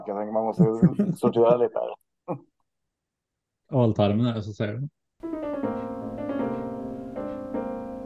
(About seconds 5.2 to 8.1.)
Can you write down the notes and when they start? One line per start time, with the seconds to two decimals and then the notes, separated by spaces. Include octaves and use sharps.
5.23 E4
5.33 D#4
5.43 D4
5.53 C#4
5.63 A1 A#3 C4
6.01 A1
6.18 D4
6.29 C#4
6.39 F1 A#3 C4
6.78 F1
7.16 G#1 C4 D4
7.54 G#1 A#3 C4